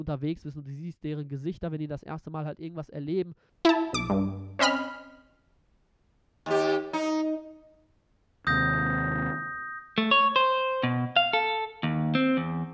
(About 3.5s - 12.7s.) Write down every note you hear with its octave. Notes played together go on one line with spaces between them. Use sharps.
E4 A5
B1 D6
G2
C4 C#4 D#5 B5 F6
D#2 G4
D#4
D#2 C3 D#6 G6 A#6
A3
C#5
C5
B2
F5
A4
D#2
C4
E2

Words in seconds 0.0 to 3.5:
unterwegs bist und du siehst deren Gesichter, wenn die das erste Mal halt irgendwas erleben,